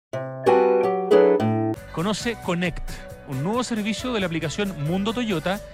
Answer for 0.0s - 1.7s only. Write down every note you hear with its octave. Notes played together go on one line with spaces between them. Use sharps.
C3
G3 C4 F#4 B4 G#5 A5
F#3 G4
F#3 D4 E4 G#4 A4 B4
A2